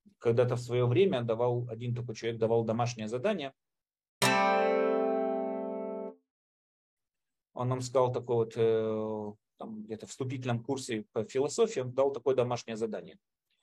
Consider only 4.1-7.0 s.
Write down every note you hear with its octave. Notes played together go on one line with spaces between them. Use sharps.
G3 A3 C4